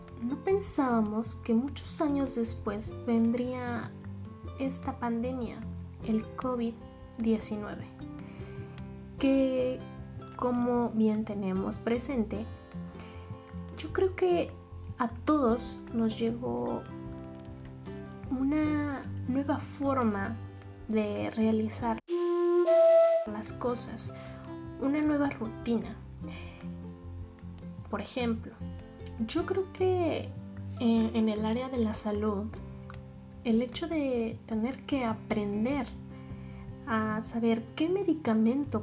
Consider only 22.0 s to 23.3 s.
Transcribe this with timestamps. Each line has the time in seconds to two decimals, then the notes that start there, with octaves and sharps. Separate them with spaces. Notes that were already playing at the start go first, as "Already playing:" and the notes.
22.09 F4
22.66 E5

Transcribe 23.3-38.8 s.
las cosas, una nueva rutina. Por ejemplo, yo creo que en, el área de la salud, el hecho de tener que aprender a saber qué medicamento